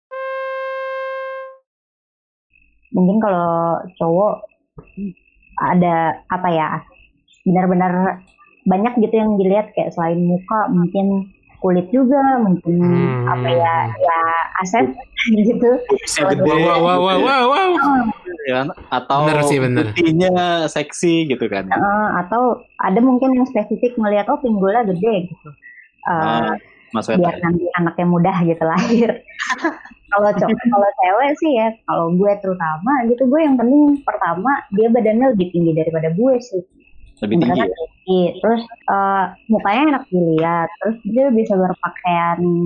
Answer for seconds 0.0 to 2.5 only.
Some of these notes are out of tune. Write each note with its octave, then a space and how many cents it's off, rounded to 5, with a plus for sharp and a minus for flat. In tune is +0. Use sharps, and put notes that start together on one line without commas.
C5 +25